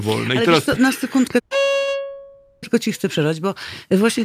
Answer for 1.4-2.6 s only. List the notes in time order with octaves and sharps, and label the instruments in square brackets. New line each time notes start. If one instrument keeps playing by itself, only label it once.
[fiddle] C#5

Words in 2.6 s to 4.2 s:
tylko ci chcę przerwać, bo właśnie